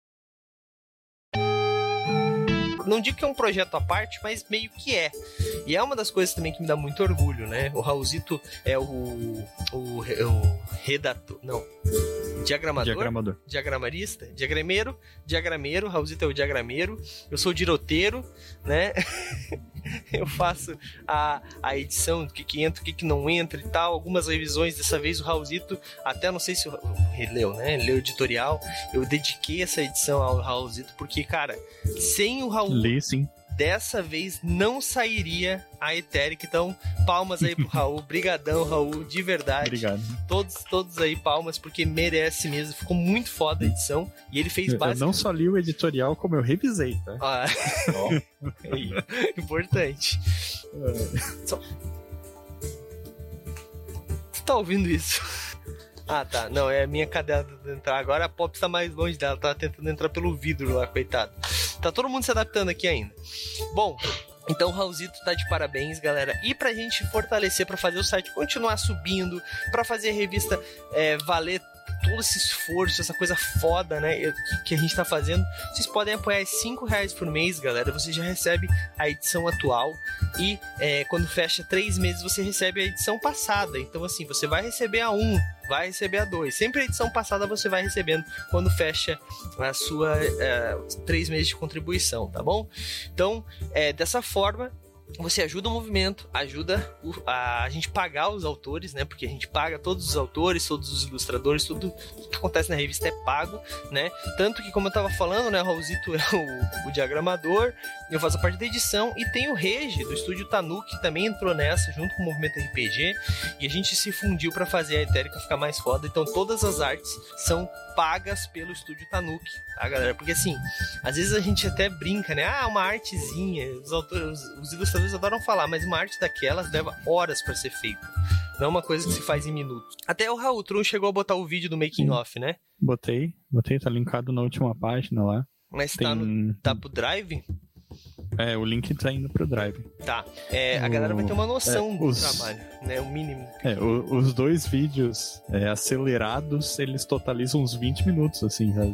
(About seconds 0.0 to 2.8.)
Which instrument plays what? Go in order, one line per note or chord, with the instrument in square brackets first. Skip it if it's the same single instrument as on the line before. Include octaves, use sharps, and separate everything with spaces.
[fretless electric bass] A2 [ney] G#4 [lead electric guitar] G5
[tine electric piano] D3 D#3 G#3 [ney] A4
[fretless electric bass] G1 F#3 A3 [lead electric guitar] E4